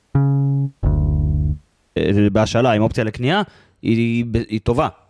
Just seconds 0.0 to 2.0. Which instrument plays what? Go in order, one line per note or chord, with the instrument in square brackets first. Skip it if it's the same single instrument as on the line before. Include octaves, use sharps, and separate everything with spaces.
[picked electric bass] C#3
F#1 D2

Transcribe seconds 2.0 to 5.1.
בהשאלה, עם אופציה לקנייה, היא, היא טובה.